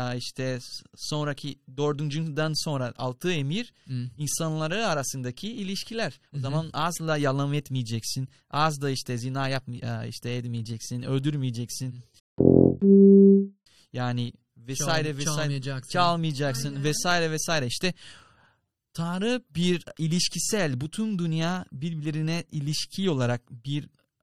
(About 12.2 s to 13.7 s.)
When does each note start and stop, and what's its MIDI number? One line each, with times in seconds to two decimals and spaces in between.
12.38 12.66 29
12.83 13.39 55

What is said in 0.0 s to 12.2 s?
işte sonraki dördüncüden sonra altı emir Hmm. insanları arasındaki ilişkiler. O hı. zaman asla yalan etmeyeceksin. Az da işte zina yap işte etmeyeceksin, öldürmeyeceksin.